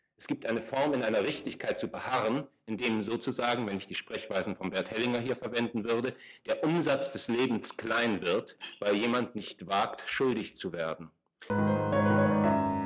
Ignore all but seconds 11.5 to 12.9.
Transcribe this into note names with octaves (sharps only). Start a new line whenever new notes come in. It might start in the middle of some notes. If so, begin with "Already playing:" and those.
Already playing: G#2 B4
D#3
C5
G#2
G#2 C#5
B4
D#3
C#5
G#2 D5
F#2 E5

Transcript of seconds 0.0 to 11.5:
Es gibt eine Form, in einer Richtigkeit zu beharren, in dem sozusagen, wenn ich die Sprechweisen von Bert Hellinger hier verwenden würde, der Umsatz des Lebens klein wird, weil jemand nicht wagt, schuldig zu werden.